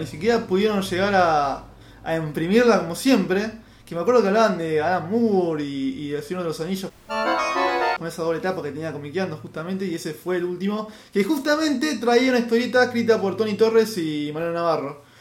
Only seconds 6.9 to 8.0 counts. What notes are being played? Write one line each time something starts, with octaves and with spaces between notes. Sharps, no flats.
A3 D5 A5 F6
C4 E4 C5 F5 F#5
D#5 C#6 D#6
C#4 F4 F#4 A5 B5
B4 F#5 G#5
A#4 D#5 F5 F#5 A5